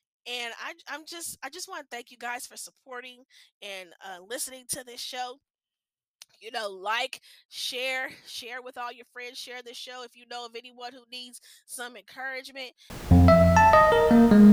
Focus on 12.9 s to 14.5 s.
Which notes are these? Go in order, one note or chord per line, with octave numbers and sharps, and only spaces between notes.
F2
E5
A5
D#5
A#4
A#3
G#3